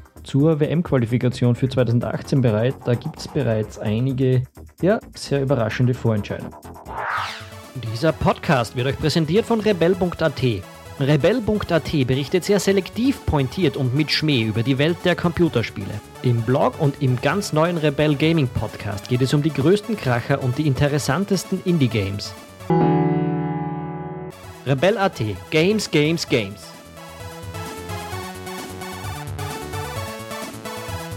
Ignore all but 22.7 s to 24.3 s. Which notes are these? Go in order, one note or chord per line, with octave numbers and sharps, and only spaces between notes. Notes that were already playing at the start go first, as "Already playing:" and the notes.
Already playing: E3 F#3
D3